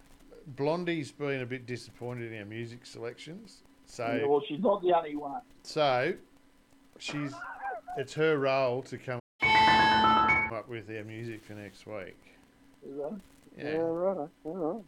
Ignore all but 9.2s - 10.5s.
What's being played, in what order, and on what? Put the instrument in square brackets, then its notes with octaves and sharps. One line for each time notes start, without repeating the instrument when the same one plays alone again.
[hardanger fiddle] A4 [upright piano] C#7
[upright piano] B6
A6
G#6
F#6
E6
E6
C#7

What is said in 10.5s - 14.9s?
up with our music for next week. Is that? Yeah. Yeah, right. All